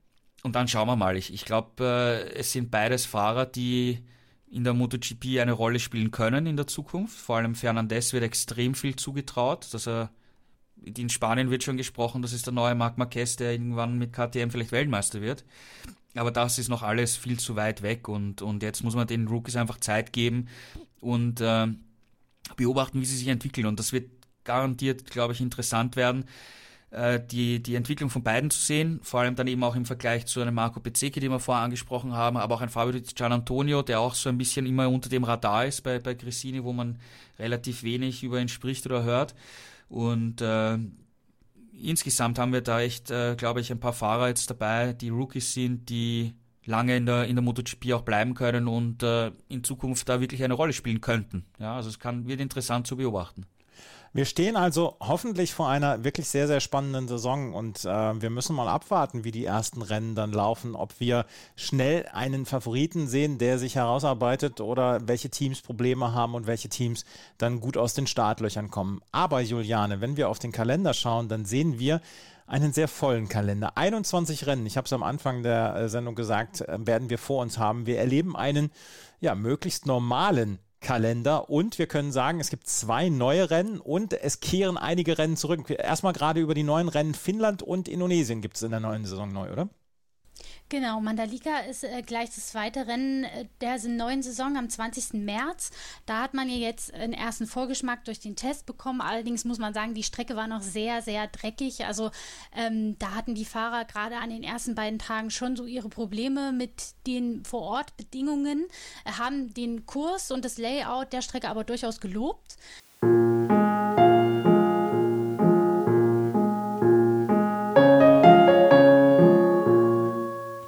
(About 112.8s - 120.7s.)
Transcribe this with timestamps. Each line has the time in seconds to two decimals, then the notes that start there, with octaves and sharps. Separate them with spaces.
113.02 A#2
113.50 G#3
113.97 A#2 F5
114.44 F3 G#3
114.92 A#2
115.39 F3 G#3
115.87 A#2
116.34 G#3
116.82 A#2
117.29 G#3
117.76 C#3 C#5
118.00 D#5
118.23 F3 G#3 F5
118.48 C#5
118.71 C#3 C#5
119.18 F3 G#3
119.66 A#2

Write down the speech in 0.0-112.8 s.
Und dann schauen wir mal. Ich, ich glaube, äh, es sind beides Fahrer, die in der MotoGP eine Rolle spielen können in der Zukunft. Vor allem Fernandez wird extrem viel zugetraut, dass er in Spanien wird schon gesprochen, das ist der neue Marc Marquez, der irgendwann mit KTM vielleicht Weltmeister wird. Aber das ist noch alles viel zu weit weg und, und jetzt muss man den Rookies einfach Zeit geben und äh, beobachten, wie sie sich entwickeln. Und das wird garantiert, glaube ich, interessant werden äh, die, die Entwicklung von beiden zu sehen, vor allem dann eben auch im Vergleich zu einem Marco Bezzecchi, den wir vorher angesprochen haben, aber auch ein Fabio Di Gian Antonio, der auch so ein bisschen immer unter dem Radar ist bei, bei Grissini, wo man relativ wenig über ihn spricht oder hört. Und äh, insgesamt haben wir da echt, äh, glaube ich, ein paar Fahrer jetzt dabei, die Rookies sind, die lange in der in der MotoGP auch bleiben können und äh, in Zukunft da wirklich eine Rolle spielen könnten. Ja, also es kann wird interessant zu beobachten. Wir stehen also hoffentlich vor einer wirklich sehr, sehr spannenden Saison und äh, wir müssen mal abwarten, wie die ersten Rennen dann laufen, ob wir schnell einen Favoriten sehen, der sich herausarbeitet oder welche Teams Probleme haben und welche Teams dann gut aus den Startlöchern kommen. Aber Juliane, wenn wir auf den Kalender schauen, dann sehen wir, einen sehr vollen Kalender. 21 Rennen, ich habe es am Anfang der äh, Sendung gesagt, äh, werden wir vor uns haben. Wir erleben einen ja möglichst normalen Kalender und wir können sagen, es gibt zwei neue Rennen und es kehren einige Rennen zurück. Erstmal gerade über die neuen Rennen Finnland und Indonesien gibt es in der neuen Saison neu, oder? Genau, Mandalika ist äh, gleich das zweite Rennen äh, der neuen Saison am 20. März. Da hat man ja jetzt einen ersten Vorgeschmack durch den Test bekommen. Allerdings muss man sagen, die Strecke war noch sehr, sehr dreckig. Also ähm, da hatten die Fahrer gerade an den ersten beiden Tagen schon so ihre Probleme mit den Vorortbedingungen, äh, haben den Kurs und das Layout der Strecke aber durchaus gelobt.